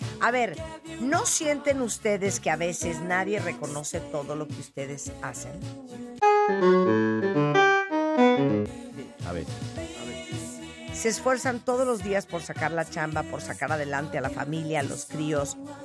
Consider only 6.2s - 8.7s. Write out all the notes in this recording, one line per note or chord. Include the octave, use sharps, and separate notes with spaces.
G#4
G3
F#3
A2
G3
D3
G4
D#4
B3
C#3
G#2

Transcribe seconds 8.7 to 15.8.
A ver. Se esfuerzan todos los días por sacar la chamba, por sacar adelante a la familia, a los críos.